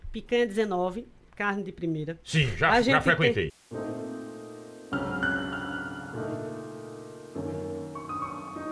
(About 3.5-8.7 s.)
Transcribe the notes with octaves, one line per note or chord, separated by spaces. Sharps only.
A#2 A3 C4 D#4
C#2 C#3 F#3 C4 F6
F#6
F6
A#2 A3 D#4
F#2 D#3 A#3 C#4
C#6
D#6
C#6
D#4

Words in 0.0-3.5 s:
Picanha 19, carne de primeira. Sim, já, A já gente frequentei.